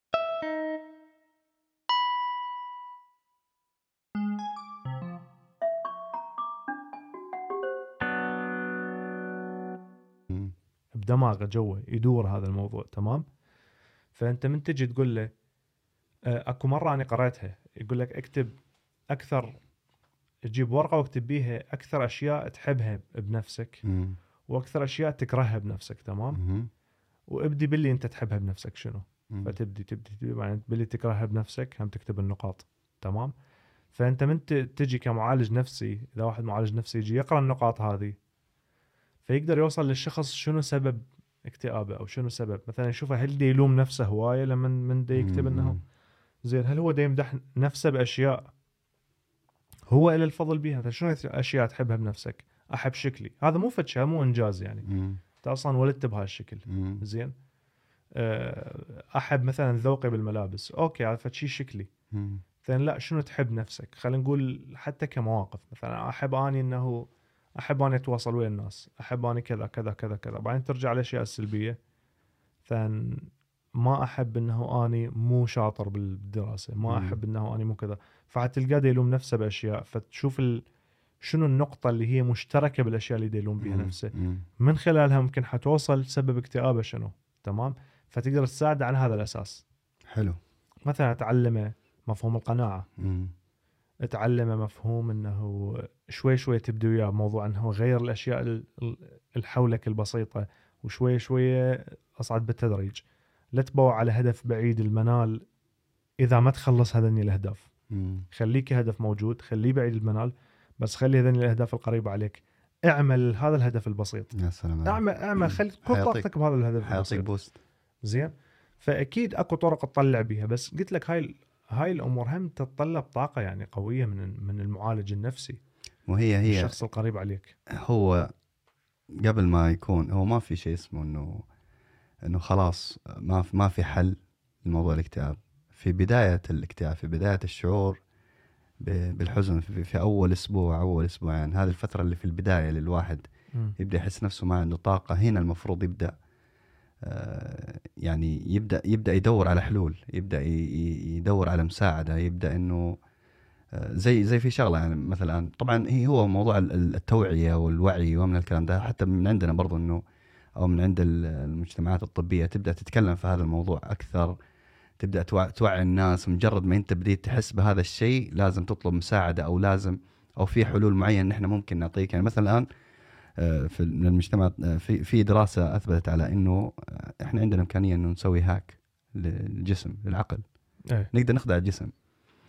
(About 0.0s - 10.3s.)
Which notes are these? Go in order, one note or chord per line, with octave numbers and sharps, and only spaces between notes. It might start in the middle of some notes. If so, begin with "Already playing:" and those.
E5
D#4
B5
G#3
G#5
D6
C3
F3
E5
C#6
A#5
D6
D4
G#5
F#4
F#5
G4
C5
F#3 B3 D4